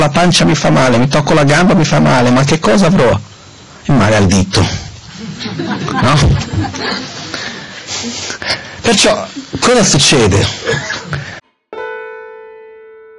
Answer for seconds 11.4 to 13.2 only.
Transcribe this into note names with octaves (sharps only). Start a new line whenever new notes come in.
A4
B4